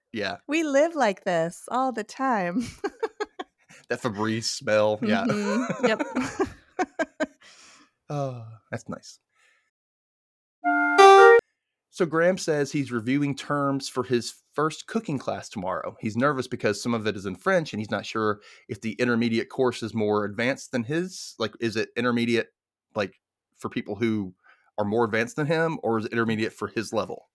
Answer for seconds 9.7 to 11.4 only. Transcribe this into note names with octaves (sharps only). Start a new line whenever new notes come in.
D4 F5
G4
A#4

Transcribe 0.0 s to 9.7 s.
Yeah, we live like this all the time. that Febreze smell. Yeah. Mhm. Yep. Oh, that's nice.